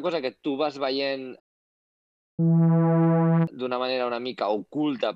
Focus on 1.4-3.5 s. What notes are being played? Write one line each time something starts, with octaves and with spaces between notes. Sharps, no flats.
E3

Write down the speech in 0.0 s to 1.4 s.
cosa que tu vas veient